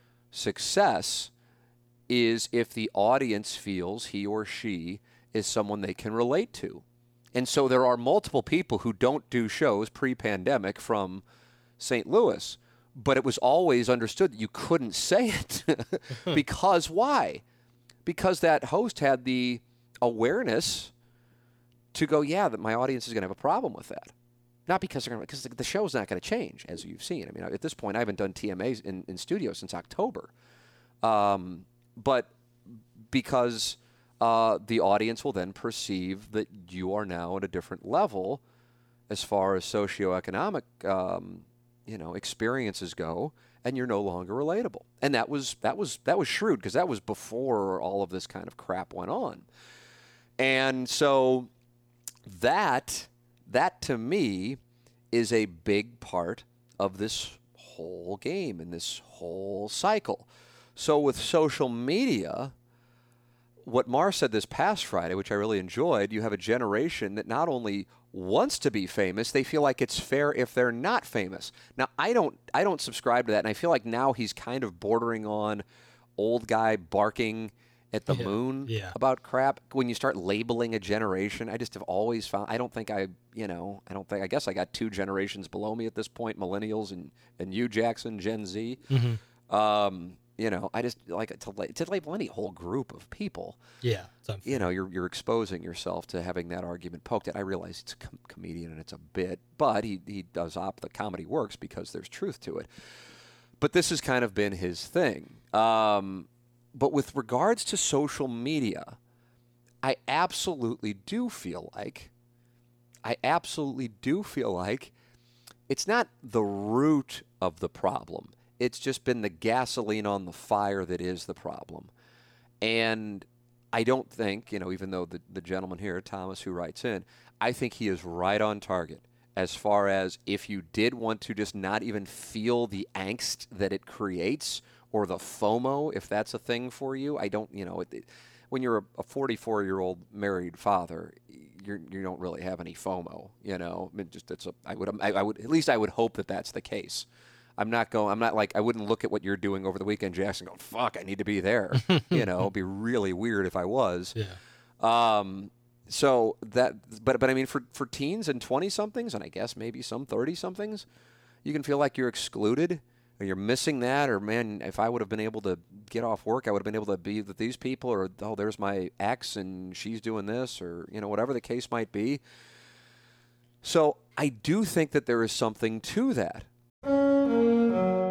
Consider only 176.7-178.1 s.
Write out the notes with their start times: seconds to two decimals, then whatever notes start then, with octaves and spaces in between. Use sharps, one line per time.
176.84 C#4
177.28 A#3
177.72 F#3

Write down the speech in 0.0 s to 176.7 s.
success is if the audience feels he or she is someone they can relate to. And so there are multiple people who don't do shows pre pandemic from St. Louis, but it was always understood that you couldn't say it because why? Because that host had the awareness to go, yeah, that my audience is going to have a problem with that. Not because they're going to, because the show's not going to change, as you've seen. I mean, at this point, I haven't done TMAs in, in studio since October. Um, but because uh, the audience will then perceive that you are now at a different level as far as socioeconomic, um, you know, experiences go, and you're no longer relatable. And that was that was that was shrewd because that was before all of this kind of crap went on. And so that that to me is a big part of this whole game and this whole cycle. So with social media, what Maher said this past Friday, which I really enjoyed, you have a generation that not only wants to be famous, they feel like it's fair if they're not famous. Now, I don't I don't subscribe to that, and I feel like now he's kind of bordering on old guy barking at the Yeah, moon yeah. about crap. When you start labeling a generation, I just have always found I don't think I you know I don't think I guess I got two generations below me at this point, millennials and and you Jackson, Gen Z. Um, you know, I just like to, to label any whole group of people Yeah. you know, you're, you're exposing yourself to having that argument poked at. I realize it's a com- comedian and it's a bit, but he, he does op the comedy works because there's truth to it. But this has kind of been his thing. Um, but with regards to social media, I absolutely do feel like, I absolutely do feel like it's not the root of the problem. It's just been the gasoline on the fire that is the problem. And I don't think, you know, even though the, the gentleman here, Thomas, who writes in, I think he is right on target as far as if you did want to just not even feel the angst that it creates or the FOMO, if that's a thing for you. I don't, you know, it, it- when you're a 44 year old married father, you're, you don't really have any FOMO, you know. I mean, just it's a, I would, I, I would, at least I would hope that that's the case. I'm not going. I'm not like I wouldn't look at what you're doing over the weekend, Jackson. Go, fuck, I need to be there. you know, it'd be really weird if I was. Yeah. Um, so that, but but I mean, for for teens and twenty somethings, and I guess maybe some thirty somethings, you can feel like you're excluded you're missing that. Or man, if I would have been able to get off work, I would have been able to be with these people. Or oh, there's my ex and she's doing this, or you know, whatever the case might be. So I do think that there is something to that.